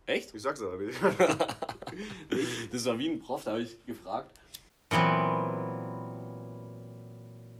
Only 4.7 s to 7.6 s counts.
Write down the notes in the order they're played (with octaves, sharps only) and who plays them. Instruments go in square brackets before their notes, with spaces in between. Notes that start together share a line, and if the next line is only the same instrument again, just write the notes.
[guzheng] A#2 E3 F#3 B3 C4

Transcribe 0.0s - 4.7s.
Echt? Ich sag's aber nicht. Das war wie ein Prof, da habe ich gefragt,